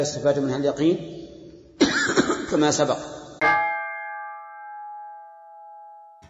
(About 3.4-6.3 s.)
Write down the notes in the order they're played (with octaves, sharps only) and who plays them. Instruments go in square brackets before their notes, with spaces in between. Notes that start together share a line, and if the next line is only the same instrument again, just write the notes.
[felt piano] E5 G#5 D6 G6 G#6 C7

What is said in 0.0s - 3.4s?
يستفاد منها اليقين كما سبق